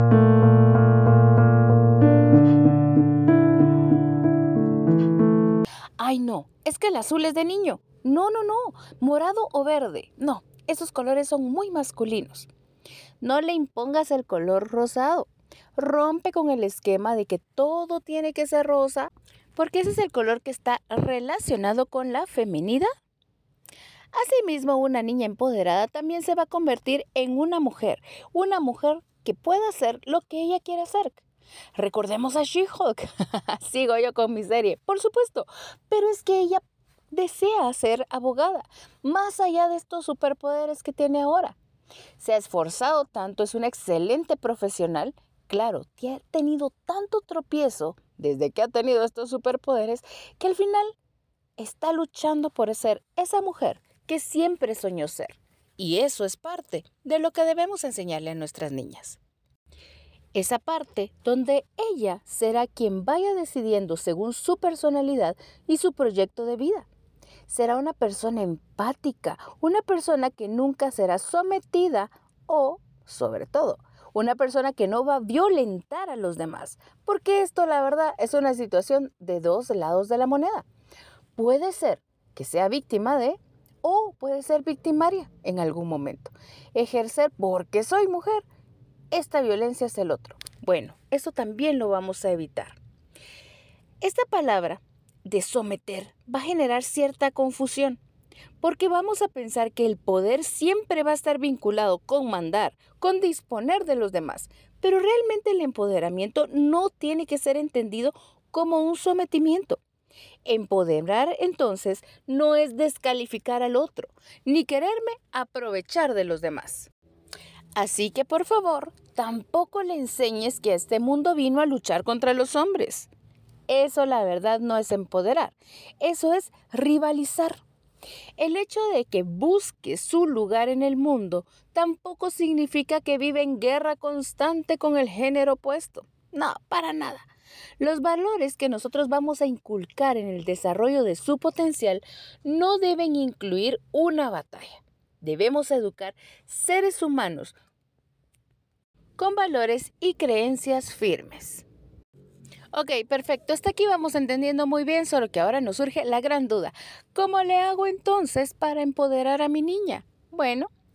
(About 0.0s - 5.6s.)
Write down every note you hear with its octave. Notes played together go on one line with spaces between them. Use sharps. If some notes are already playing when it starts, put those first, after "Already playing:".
Already playing: A#2
A3
A#2
A#2
A#2
A#2
A#2
D4
D3
D3
D3
E4
D3
D3
E4
A3
E3
A3